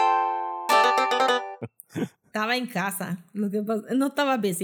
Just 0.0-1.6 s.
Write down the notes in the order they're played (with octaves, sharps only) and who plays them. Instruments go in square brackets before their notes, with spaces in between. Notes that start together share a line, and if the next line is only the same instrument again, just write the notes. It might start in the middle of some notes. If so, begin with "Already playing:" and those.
Already playing: [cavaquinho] F4 A4 C5 G5
[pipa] A3 [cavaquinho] G4 D5 A5
[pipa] B3
C4
B3
C4
B3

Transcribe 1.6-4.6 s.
Estaba en casa. Lo que no estaba busy.